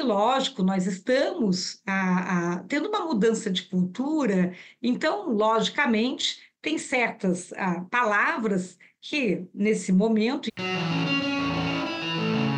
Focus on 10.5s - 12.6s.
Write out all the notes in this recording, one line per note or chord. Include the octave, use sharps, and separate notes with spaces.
F#3
E3
C#4
C#4
C#4
E2
C#4
E4
E4
E3
A3
C#3